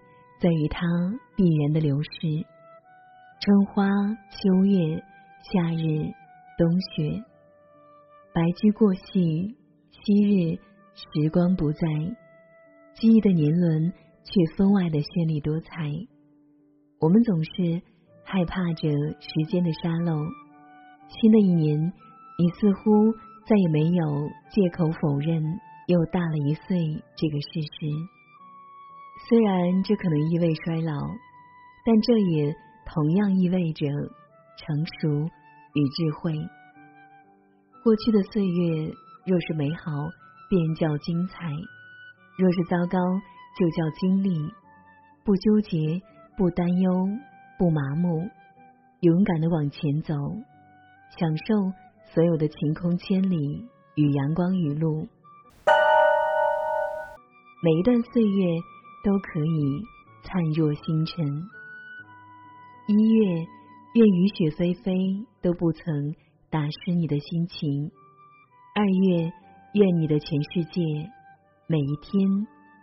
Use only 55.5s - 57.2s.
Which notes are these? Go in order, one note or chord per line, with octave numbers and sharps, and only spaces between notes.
D5 D#5 G5 A5 A#5 F#6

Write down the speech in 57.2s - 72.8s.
每一段岁月都可以灿若星辰。一月，愿雨雪霏霏都不曾打湿你的心情。二月，愿你的全世界每一天